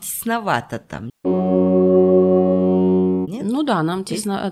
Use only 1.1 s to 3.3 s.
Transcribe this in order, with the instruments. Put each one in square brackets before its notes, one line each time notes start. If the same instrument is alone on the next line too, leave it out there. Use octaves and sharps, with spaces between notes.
[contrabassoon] F#2 [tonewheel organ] F#4 C#5